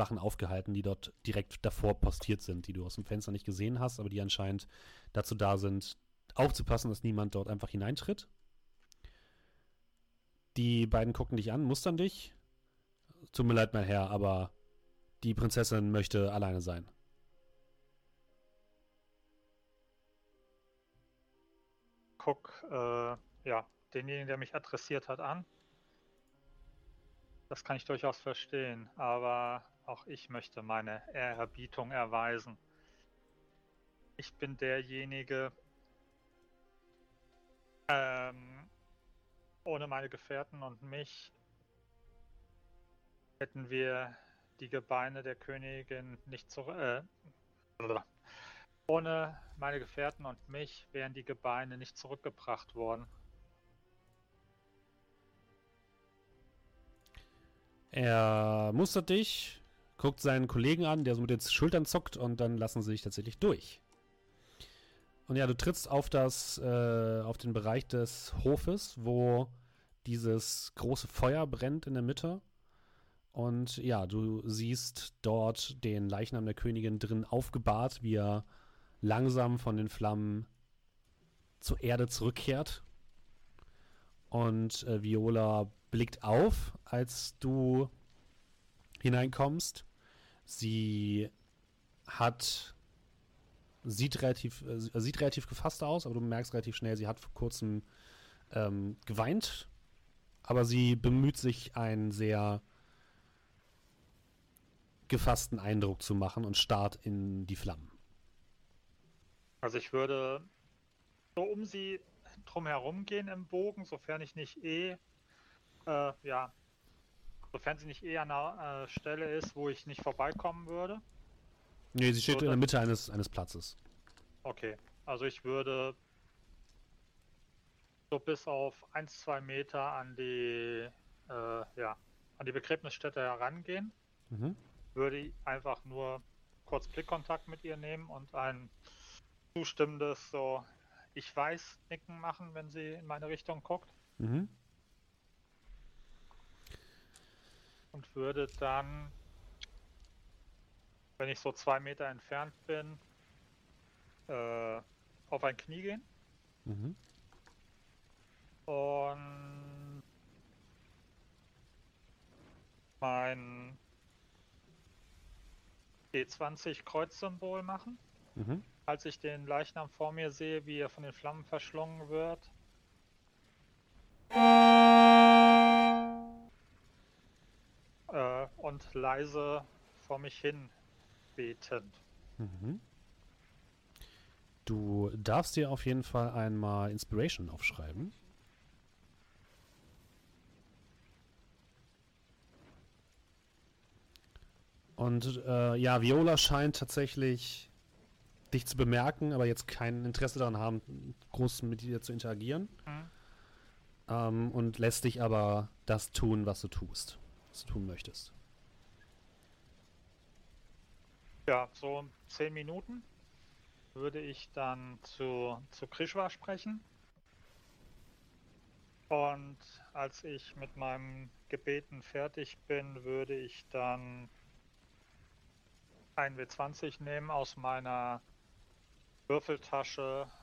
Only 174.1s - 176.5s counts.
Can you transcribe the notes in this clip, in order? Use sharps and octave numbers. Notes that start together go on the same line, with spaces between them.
A#3 G5